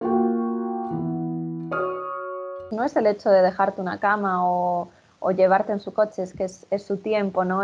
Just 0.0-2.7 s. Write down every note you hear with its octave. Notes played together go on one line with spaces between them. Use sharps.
A#3 F4 F#4 G5
E3 B3
F#4 C#5 C#6 D#6 F6